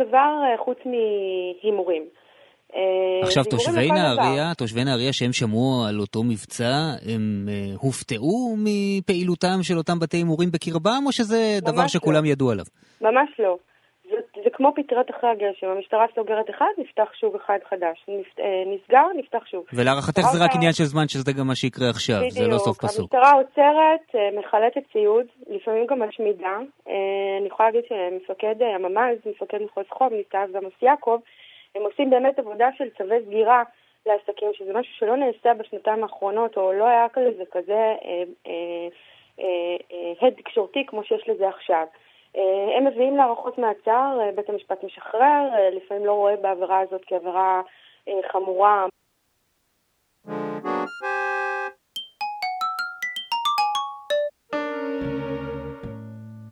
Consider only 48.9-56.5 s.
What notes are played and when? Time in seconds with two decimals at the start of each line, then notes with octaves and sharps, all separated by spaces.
50.27 D3 F3 G#3
50.64 F#3 A#3 B3 D4 F#4 G#4
50.86 F6
51.02 G4 C5 G#5
51.96 G7
52.21 G#5
52.42 F#5
52.61 E6
52.79 F6
53.03 B6
53.16 G7
53.32 A#5
53.45 D6
53.58 G#5
53.75 C#6
54.10 D5
54.53 C#4 D4 A#4
55.01 D2 C#3
55.83 A2